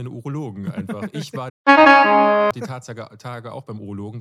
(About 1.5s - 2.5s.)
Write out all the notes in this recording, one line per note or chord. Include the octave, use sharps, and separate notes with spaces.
C#4
D#4
C#4
G#3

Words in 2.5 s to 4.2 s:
die Tatsache, Tage auch beim Urologen,